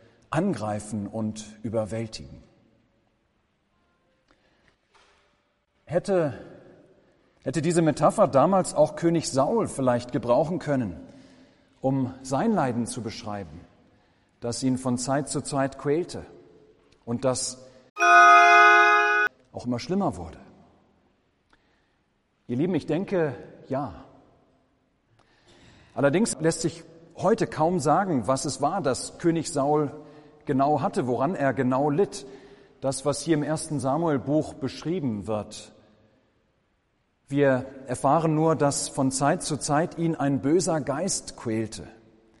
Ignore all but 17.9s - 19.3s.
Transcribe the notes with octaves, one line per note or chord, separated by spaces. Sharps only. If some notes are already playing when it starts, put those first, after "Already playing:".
F4 G#4 D#6 F#6 D#7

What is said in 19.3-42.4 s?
auch immer schlimmer wurde. Ihr Lieben, ich denke, ja. Allerdings lässt sich heute kaum sagen, was es war, das König Saul genau hatte, woran er genau litt. Das, was hier im ersten Samuel-Buch beschrieben wird. Wir erfahren nur, dass von Zeit zu Zeit ihn ein böser Geist quälte